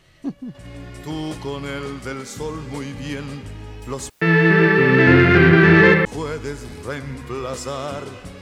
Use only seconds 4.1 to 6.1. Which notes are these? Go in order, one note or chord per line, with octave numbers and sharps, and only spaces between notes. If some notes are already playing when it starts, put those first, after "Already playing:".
E3 A4
G3
C3
E4
F2 F4
E3 G4
G4
G3 A4
C5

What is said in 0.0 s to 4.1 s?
Tú con el del sol muy bien los